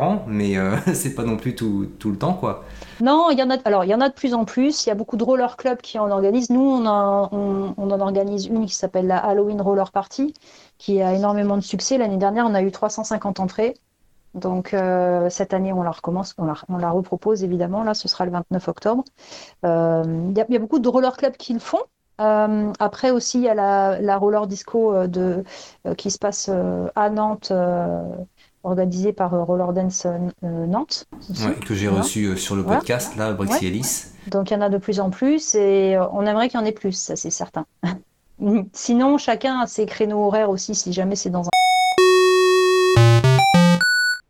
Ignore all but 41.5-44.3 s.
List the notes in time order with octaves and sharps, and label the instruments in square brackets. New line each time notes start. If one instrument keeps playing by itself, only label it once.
[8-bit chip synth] F#5
F#4
A#2
C3
G5
F3
F#6